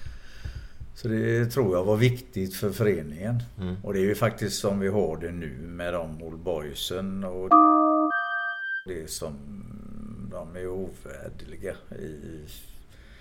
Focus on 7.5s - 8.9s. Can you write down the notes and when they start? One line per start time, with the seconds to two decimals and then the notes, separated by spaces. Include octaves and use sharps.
7.51 D#4 F5 D6 D#6
8.10 G6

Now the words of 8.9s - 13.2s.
det som de är ovärderliga i,